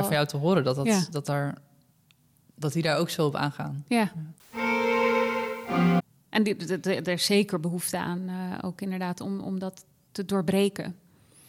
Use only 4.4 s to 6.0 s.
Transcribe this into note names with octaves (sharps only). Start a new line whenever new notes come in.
A#3 A4 A#4 C5
F3 B3 C#4 F4 G4 F5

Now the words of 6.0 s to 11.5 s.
en die, er is zeker behoefte aan eh, ook inderdaad om, om dat te doorbreken.